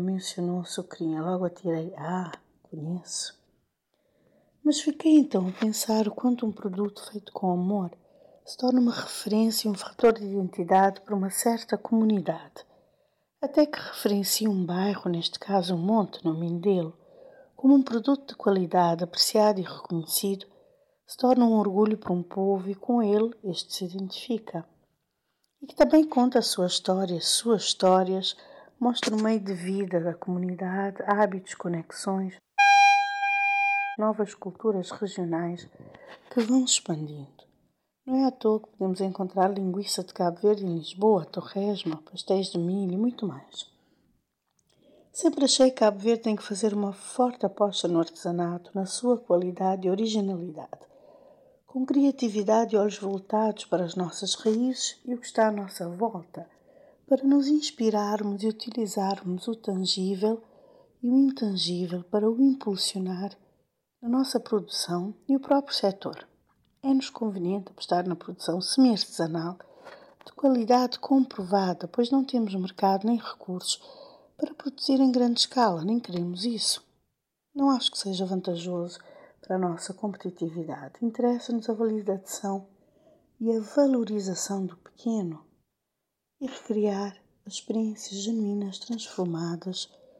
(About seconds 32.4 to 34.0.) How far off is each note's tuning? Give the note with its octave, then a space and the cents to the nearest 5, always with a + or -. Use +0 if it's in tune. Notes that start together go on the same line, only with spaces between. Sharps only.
G5 +40
G5 +35